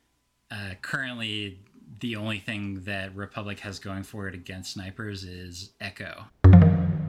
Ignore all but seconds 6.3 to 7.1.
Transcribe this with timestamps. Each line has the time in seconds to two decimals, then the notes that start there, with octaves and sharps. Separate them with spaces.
6.44 F#2
6.53 F3
6.62 D#3